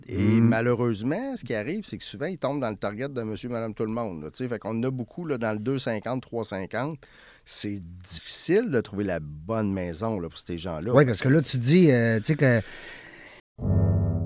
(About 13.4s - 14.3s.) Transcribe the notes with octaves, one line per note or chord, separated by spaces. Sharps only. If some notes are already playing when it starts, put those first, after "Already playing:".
G1 E2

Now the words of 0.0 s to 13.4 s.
Et Mm. malheureusement, ce qui arrive, c'est que souvent, ils tombent dans le target de monsieur, madame, tout le monde. Sais. fait qu'on en a beaucoup là, dans le 2,50, 3,50. C'est difficile de trouver la bonne maison là, pour ces gens-là. Oui, parce que là, tu dis, euh, tu sais que.